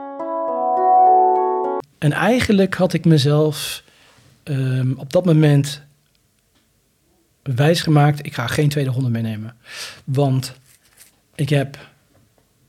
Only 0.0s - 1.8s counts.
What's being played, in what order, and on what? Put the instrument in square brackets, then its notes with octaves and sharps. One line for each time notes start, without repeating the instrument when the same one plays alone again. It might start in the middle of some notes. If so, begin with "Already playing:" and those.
Already playing: [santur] C#4 C#5
E4
B3
F#4
A4
C#5
C#4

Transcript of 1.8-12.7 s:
en eigenlijk had ik mezelf um, op dat moment wijsgemaakt, ik ga geen tweede ronde meenemen. Want ik heb